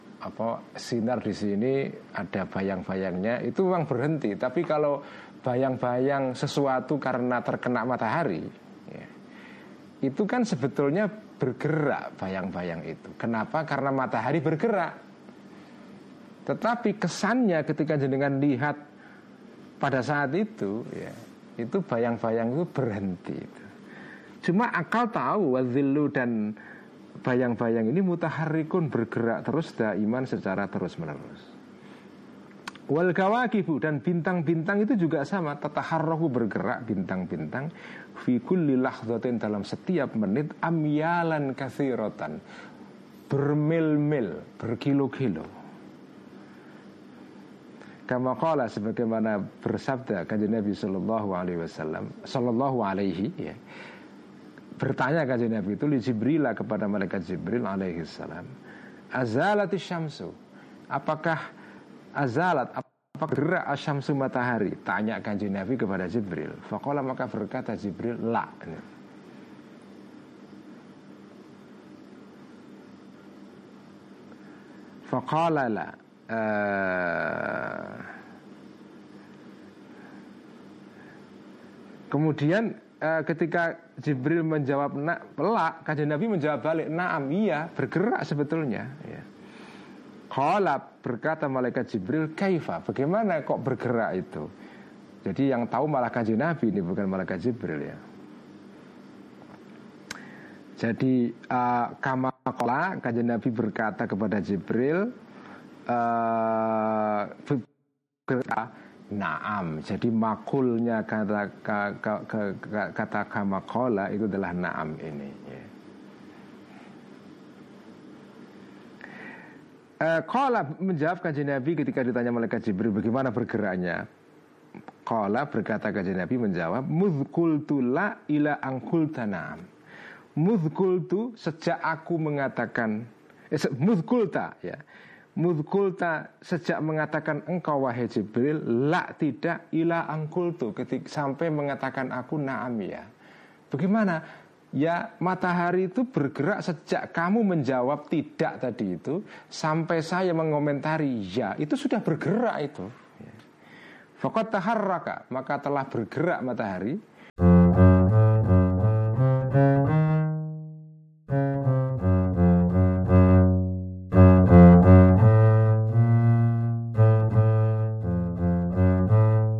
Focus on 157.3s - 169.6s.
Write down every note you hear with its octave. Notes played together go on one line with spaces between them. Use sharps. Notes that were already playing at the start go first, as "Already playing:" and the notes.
F2
F#2
A2
F#2
A2
C3
C#3
D#3
C#3
C3
F#2
F2
F#2
F#2
F#2
F2
F#2
A2
A#2
A2
A2
F2
F2
F#2
A2